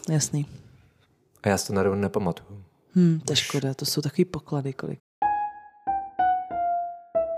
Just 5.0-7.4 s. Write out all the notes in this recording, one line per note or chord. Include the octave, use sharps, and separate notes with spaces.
G#5
G5
F#5
F5
E5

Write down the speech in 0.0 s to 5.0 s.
Jasný. A já si to narovně nepamatuju. Hm, to je škoda, to jsou takový poklady, kolik.